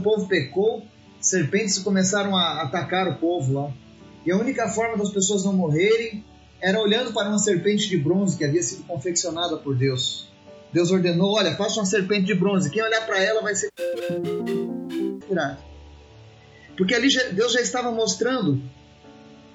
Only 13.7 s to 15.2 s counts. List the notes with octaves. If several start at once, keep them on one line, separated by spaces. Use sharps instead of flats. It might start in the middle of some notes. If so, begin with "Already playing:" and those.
F4 C5
F4 A#4
C5
F3
F3 G#4
A#3
G4
F3
C4
C4
E4
G3